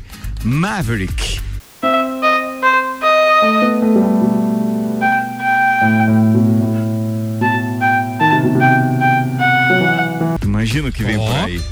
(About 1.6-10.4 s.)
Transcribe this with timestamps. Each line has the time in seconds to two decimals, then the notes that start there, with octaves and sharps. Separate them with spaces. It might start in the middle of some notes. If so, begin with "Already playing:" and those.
1.83 C4 E5
2.23 D#5
2.63 C5
3.03 D#5
3.42 A3
3.62 B3
3.82 A3
3.96 G3
4.02 A3
4.21 B2
5.02 G5
5.41 G5
5.81 A2
6.08 A2
6.34 B2
6.61 A2
7.41 B2 A5
7.81 G5
8.20 D#3 A5
8.32 C3
8.44 B2
8.55 C3
8.61 G5
9.01 G5
9.40 F#5
9.70 F#3
9.80 E3
10.21 E3